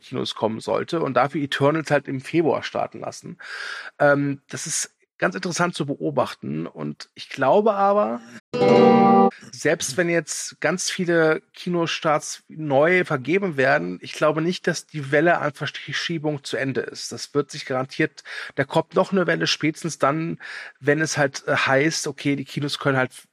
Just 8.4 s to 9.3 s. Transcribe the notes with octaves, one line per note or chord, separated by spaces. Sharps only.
B3
G3
A#3
G4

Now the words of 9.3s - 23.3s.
selbst wenn jetzt ganz viele Kinostarts neu vergeben werden, ich glaube nicht, dass die Welle an Verschiebung zu Ende ist. Das wird sich garantiert, da kommt noch eine Welle spätestens dann, wenn es halt äh, heißt, okay, die Kinos können halt